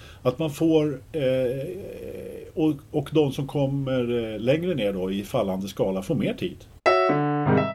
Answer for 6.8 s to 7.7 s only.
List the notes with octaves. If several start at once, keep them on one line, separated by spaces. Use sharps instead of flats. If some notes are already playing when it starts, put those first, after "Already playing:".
F#4 C#5 E5
D3
G#2 C3 D#3 G3 G#3
E5